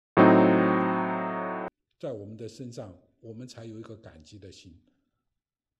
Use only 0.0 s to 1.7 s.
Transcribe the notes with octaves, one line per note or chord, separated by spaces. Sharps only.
A2 F#3 C4 D#4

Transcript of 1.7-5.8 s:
在我们的身上，我们才有一个感激的心。